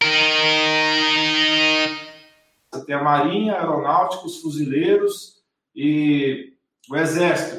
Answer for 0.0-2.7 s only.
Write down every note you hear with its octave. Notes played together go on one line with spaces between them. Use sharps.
D#4 A#4